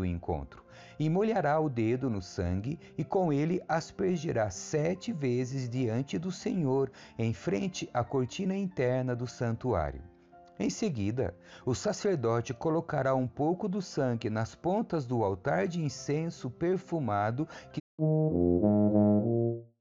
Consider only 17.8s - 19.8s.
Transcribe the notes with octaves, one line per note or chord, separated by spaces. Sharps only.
D#3
F2
G#2
G#2
A#2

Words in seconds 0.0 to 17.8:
encontro, e molhará o dedo no sangue, e com ele aspergirá sete vezes diante do Senhor, em frente à cortina interna do santuário. Em seguida, o sacerdote colocará um pouco do sangue nas pontas do altar de incenso perfumado que